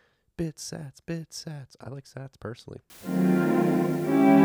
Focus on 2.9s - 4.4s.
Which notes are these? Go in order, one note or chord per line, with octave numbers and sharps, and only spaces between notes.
D#3 F#3 A3 C4 F4
E3 G#3 C#4 E4 G4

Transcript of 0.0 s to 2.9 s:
bit sats, bit sats. I like sats personally.